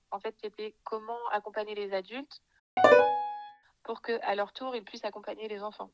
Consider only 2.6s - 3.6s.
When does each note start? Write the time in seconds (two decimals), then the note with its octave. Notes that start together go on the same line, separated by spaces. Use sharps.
2.77 F#5
2.84 D5
2.92 B4
2.99 G#5